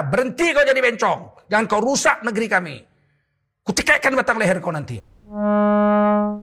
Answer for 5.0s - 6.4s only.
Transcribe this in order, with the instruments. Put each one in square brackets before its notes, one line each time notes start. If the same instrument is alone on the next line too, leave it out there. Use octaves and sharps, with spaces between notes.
[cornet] G#3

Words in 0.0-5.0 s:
Berhenti kau jadi bencong. Jangan kau rusak negeri kami. Kutikaikan batang leher kau nanti.